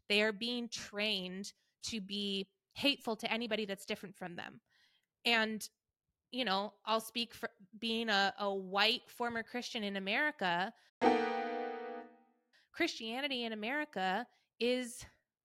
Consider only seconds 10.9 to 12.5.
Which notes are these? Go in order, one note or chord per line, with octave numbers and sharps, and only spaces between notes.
A#3 B3 D#4 A4 G5